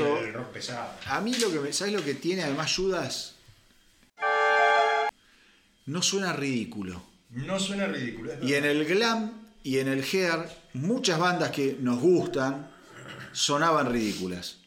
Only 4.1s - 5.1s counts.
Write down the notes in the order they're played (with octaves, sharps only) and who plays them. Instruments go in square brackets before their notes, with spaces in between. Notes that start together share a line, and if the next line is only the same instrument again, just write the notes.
[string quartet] A4 F5 G#5 [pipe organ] D5 G5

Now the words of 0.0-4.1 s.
del rock pesado. A mí lo que me, ¿sabes lo que tiene además Judas?